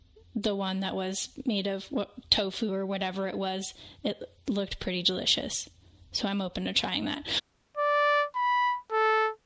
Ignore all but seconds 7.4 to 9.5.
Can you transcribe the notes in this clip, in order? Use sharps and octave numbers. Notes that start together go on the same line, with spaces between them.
D5
B5
A4